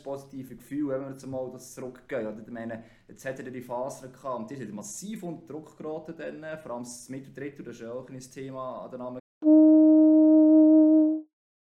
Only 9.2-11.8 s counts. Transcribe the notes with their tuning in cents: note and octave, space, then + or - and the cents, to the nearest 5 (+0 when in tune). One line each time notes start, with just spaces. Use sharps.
D#4 +0